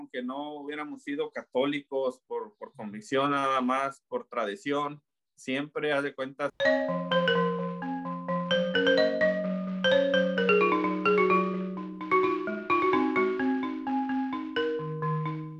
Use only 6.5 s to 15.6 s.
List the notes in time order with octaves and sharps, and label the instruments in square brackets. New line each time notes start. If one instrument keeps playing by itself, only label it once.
[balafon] C#5
C4 D#5
F3
F3 C5
A#4
F3
F3
C4
F3
F3
F#3 C5
C#4 A#4
C5
A#3 D#5
F#3 D#5
F#3
F#3
C5
C#4 C#5
F#3 C5
F#3 A#4
G#4
D#4 F4
D#4
F#3 D#4
F#3 G#4
F#4
F#3 F4
F#3
D#4
D#4
F#4
D#4 F4
G#3
D#4 F4
F#4
C4 D#4
G#3 F#4
C4
D#4
C4
C4
D#4
D#4 A#4
D#3
D#3
D#4